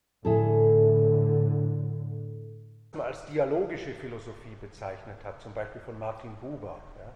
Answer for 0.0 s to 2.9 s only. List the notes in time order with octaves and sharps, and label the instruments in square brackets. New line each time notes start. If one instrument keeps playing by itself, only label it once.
[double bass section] A2 D3 [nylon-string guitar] E4 G#4 A4